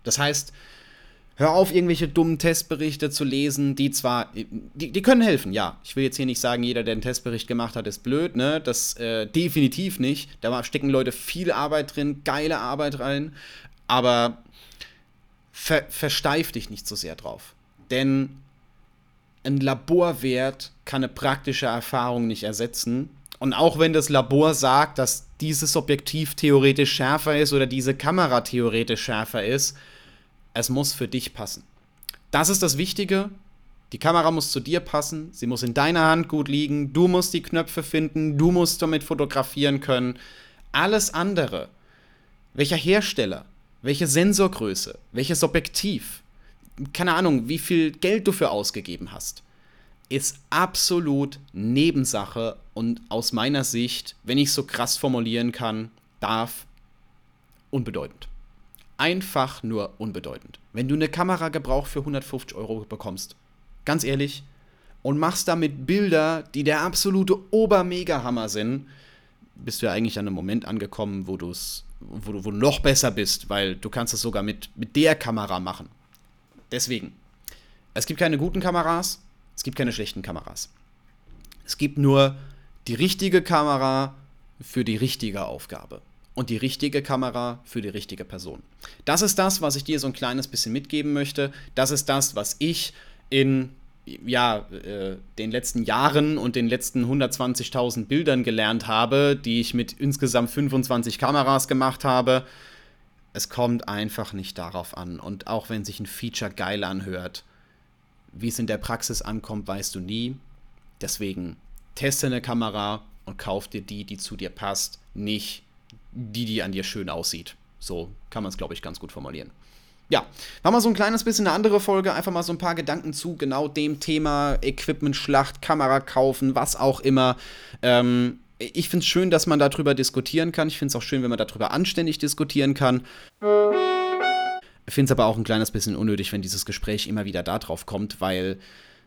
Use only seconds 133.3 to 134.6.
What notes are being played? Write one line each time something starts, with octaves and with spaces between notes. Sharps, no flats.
G#3
F#4
F#5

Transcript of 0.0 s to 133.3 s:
Das heißt, Hör auf, irgendwelche dummen Testberichte zu lesen, die zwar, die, die können helfen, ja. Ich will jetzt hier nicht sagen, jeder, der einen Testbericht gemacht hat, ist blöd, ne? Das äh, definitiv nicht. Da stecken Leute viel Arbeit drin, geile Arbeit rein, aber ver versteif dich nicht so sehr drauf. Denn ein Laborwert kann eine praktische Erfahrung nicht ersetzen. Und auch wenn das Labor sagt, dass dieses Objektiv theoretisch schärfer ist oder diese Kamera theoretisch schärfer ist, es muss für dich passen. Das ist das Wichtige. Die Kamera muss zu dir passen, sie muss in deiner Hand gut liegen, du musst die Knöpfe finden, du musst damit fotografieren können. Alles andere, welcher Hersteller, welche Sensorgröße, welches Objektiv, keine Ahnung, wie viel Geld du für ausgegeben hast, ist absolut Nebensache und aus meiner Sicht, wenn ich so krass formulieren kann, darf unbedeutend einfach nur unbedeutend. Wenn du eine Kamera gebraucht für 150 Euro bekommst, ganz ehrlich, und machst damit Bilder, die der absolute Obermega-Hammer sind, bist du ja eigentlich an einem Moment angekommen, wo, du's, wo, du, wo noch besser bist, weil du kannst es sogar mit, mit der Kamera machen. Deswegen, es gibt keine guten Kameras, es gibt keine schlechten Kameras. Es gibt nur die richtige Kamera für die richtige Aufgabe und die richtige Kamera für die richtige Person. Das ist das, was ich dir so ein kleines bisschen mitgeben möchte. Das ist das, was ich in ja, äh, den letzten Jahren und den letzten 120.000 Bildern gelernt habe, die ich mit insgesamt 25 Kameras gemacht habe. Es kommt einfach nicht darauf an. Und auch wenn sich ein Feature geil anhört, wie es in der Praxis ankommt, weißt du nie. Deswegen teste eine Kamera und kauf dir die, die zu dir passt, nicht die, die an dir schön aussieht. So kann man es, glaube ich, ganz gut formulieren. Ja, war mal so ein kleines bisschen eine andere Folge, einfach mal so ein paar Gedanken zu genau dem Thema Equipment-Schlacht, Kamera kaufen, was auch immer. Ähm, ich finde es schön, dass man darüber diskutieren kann. Ich finde es auch schön, wenn man darüber anständig diskutieren kann.